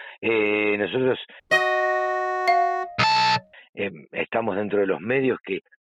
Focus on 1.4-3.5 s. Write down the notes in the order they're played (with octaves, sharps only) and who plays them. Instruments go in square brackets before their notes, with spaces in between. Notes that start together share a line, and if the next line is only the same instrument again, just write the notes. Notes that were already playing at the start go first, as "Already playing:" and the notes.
[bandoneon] F#4 [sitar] D#5
[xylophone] F5
[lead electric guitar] B1 A5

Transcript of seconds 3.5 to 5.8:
eh, estamos dentro de los medios que